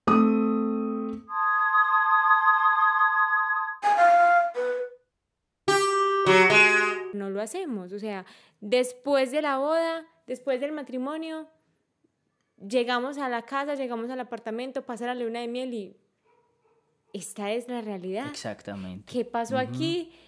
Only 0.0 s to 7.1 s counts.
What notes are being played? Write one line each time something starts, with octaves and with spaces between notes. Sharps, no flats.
A3 C4 D#6
A5 C6 D#6 G#6
G#5
F5
B4
G4
F#3
G#3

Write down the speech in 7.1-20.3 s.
no lo hacemos. O sea, después de la boda, después del matrimonio, llegamos a la casa, llegamos al apartamento, pasa la luna de miel y esta es la realidad. Exactamente. ¿Qué pasó aquí?